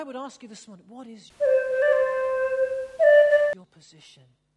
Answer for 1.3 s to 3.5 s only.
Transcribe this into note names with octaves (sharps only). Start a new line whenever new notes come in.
D5
C5
C5
D5
C5
E5
D5
D5